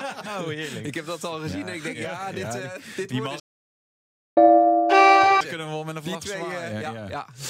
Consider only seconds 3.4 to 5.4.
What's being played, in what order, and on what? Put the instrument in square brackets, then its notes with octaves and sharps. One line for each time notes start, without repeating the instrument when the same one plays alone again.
[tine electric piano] E4 D5 F5
[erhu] G4